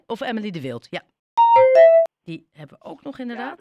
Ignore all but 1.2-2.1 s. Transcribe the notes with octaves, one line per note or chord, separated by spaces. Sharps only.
A#5
C5
E5